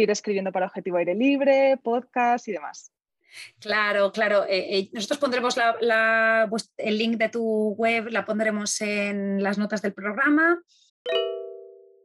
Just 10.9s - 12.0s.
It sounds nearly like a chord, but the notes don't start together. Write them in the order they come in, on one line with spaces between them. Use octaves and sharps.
B4 E5 G4 A#4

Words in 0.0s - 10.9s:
iré escribiendo para Objetivo Aire Libre, podcast y demás. Claro, claro. Eh, eh, nosotros pondremos el link de tu web, la pondremos en las notas del programa